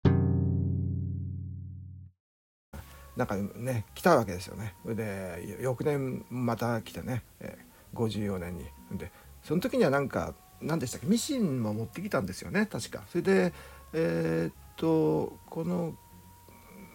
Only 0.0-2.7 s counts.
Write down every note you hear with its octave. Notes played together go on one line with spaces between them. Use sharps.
F#2 C3 D#3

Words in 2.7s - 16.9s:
なんかね来たわけですよね。で翌年また来てね、えー、54年に。でその時にはなんか何でしたっけ？ミシンも持ってきたんですよね確か。それでえー、っとこの